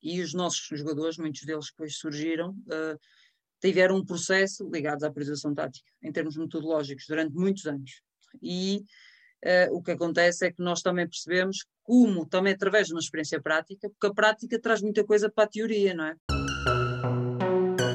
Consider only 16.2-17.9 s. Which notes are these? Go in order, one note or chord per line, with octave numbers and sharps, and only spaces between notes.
C#2 E6
F6
B2 E6
B2
F#3
B2 F#6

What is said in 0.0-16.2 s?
E os nossos jogadores, muitos deles depois surgiram, uh, tiveram um processo ligado à priorização tática, em termos metodológicos, durante muitos anos. E uh, o que acontece é que nós também percebemos como, também através de uma experiência prática, porque a prática traz muita coisa para a teoria, não é?